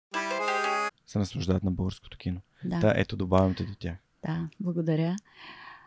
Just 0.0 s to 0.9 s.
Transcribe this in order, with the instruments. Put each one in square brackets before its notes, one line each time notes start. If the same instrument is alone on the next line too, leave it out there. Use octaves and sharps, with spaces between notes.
[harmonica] G3 G4 [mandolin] E4
[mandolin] C5
[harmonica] G#3 G#4
[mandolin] G4
C#4